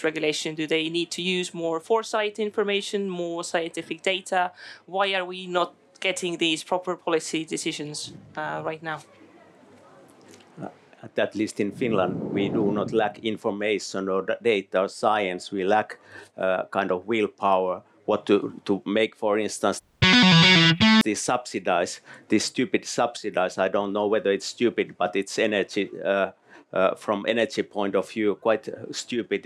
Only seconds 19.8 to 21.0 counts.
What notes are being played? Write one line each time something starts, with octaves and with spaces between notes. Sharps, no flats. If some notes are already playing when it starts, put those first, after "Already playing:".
F#3
B3
F#3
E3
F#3
E3
A3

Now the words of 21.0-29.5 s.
these subsidies, these stupid subsidies. I don't know whether it's stupid, but it's energy uh, uh, from energy point of view quite stupid